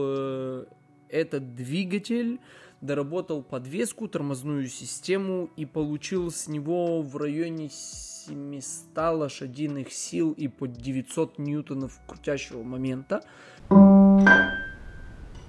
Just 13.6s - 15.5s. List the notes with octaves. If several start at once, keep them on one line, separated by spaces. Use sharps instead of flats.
G3
G6